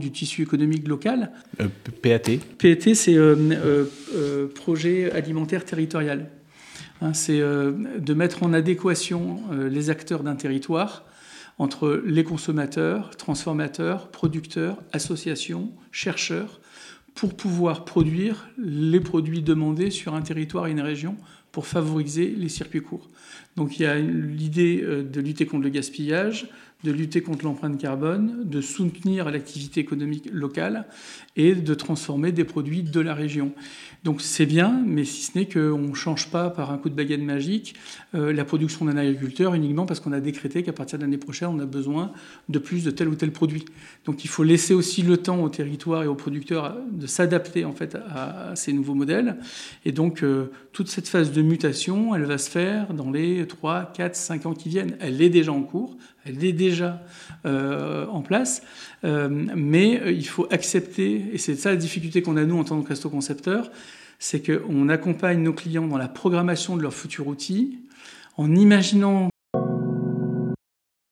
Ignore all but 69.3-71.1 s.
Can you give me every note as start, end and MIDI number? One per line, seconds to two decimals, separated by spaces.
69.54 70.54 48
69.54 70.54 51
69.54 70.54 53
69.54 70.54 57
69.54 70.54 59
69.54 70.54 66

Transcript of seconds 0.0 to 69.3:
du tissu économique local. PAT PAT, c'est projet alimentaire territorial. Hein, c'est de mettre en adéquation les acteurs d'un territoire entre les consommateurs, transformateurs, producteurs, associations, chercheurs, pour pouvoir produire les produits demandés sur un territoire et une région pour favoriser les circuits courts. Donc il y a l'idée euh, de lutter contre le gaspillage, de lutter contre l'empreinte carbone, de soutenir l'activité économique locale et de transformer des produits de la région. Donc c'est bien, mais si ce n'est qu'on ne change pas par un coup de baguette magique euh, la production d'un agriculteur uniquement parce qu'on a décrété qu'à partir de l'année prochaine, on a besoin de plus de tel ou tel produit. Donc il faut laisser aussi le temps au territoire et aux producteurs de s'adapter en fait à, ces nouveaux modèles. Et donc euh, toute cette phase de mutation, elle va se faire dans les 3, 4, 5 ans qui viennent. Elle est déjà en cours, elle est déjà euh, en place, mais euh, il faut accepter, et c'est ça la difficulté qu'on a nous en tant que resto concepteur, c'est qu'on accompagne nos clients dans la programmation de leur futur outil, en imaginant